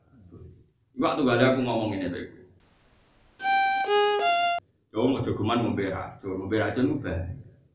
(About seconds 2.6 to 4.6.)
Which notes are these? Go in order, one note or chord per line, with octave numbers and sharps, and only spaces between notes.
G5
G#4
F5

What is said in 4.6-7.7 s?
Yo mau jogeman racun, ngombe racun ku bahaya.